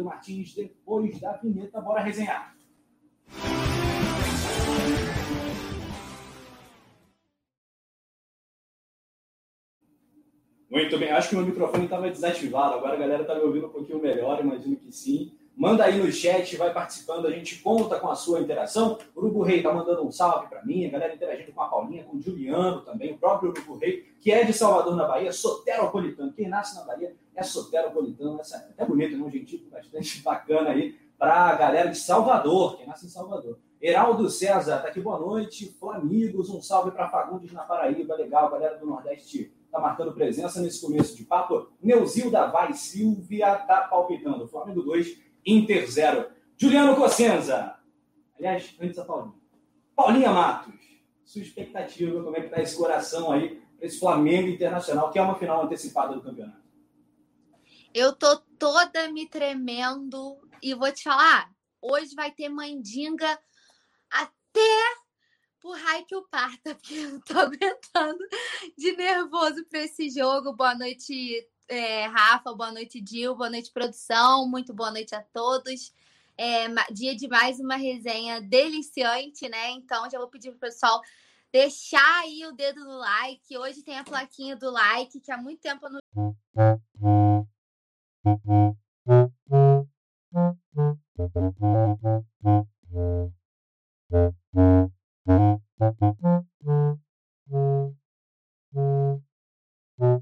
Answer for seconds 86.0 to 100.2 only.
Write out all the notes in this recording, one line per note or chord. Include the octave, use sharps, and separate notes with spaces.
G#2
A2
G#2
G#2
G#2
B2
C#3
F3
D3
F2
F2
F#2
G#2
A2
G#2
A2
G#2
F2
F2
F#2
F#2
G#2
A2
G#2
F3
D3
C#3
C#3
B2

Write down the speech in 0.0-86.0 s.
Martins, depois da vinheta, bora resenhar. Muito bem, acho que meu microfone estava desativado, agora a galera está me ouvindo um pouquinho melhor, imagino que sim. Manda aí no chat, vai participando, a gente conta com a sua interação. O Urubu Rei está mandando um salve para mim, a galera interagindo com a Paulinha, com o Juliano também, o próprio Urubu Rei, que é de Salvador, na Bahia, soteropolitano. Quem nasce na Bahia é soteropolitano, essa é até bonito, né? um gentil bastante bacana aí para a galera de Salvador, quem nasce em Salvador. Heraldo César, tá aqui, boa noite. Flamigos, um salve para Fagundes na Paraíba, legal, galera do Nordeste está marcando presença nesse começo de papo. Neuzilda Vai Silvia está palpitando. Flamengo 2, Inter 0. Juliano Cossenza. Aliás, antes da Paulinha. Paulinha Matos. Sua expectativa, como é que está esse coração aí para esse Flamengo Internacional, que é uma final antecipada do campeonato? Eu tô toda me tremendo e vou te falar, hoje vai ter mandinga até por raio que o parta, porque eu não tô aguentando de nervoso para esse jogo. Boa noite, é, Rafa, boa noite, Dil, boa noite, produção, muito boa noite a todos. É, dia de mais uma resenha deliciante, né? Então já vou pedir pro pessoal deixar aí o dedo no like. Hoje tem a plaquinha do like, que há muito tempo eu não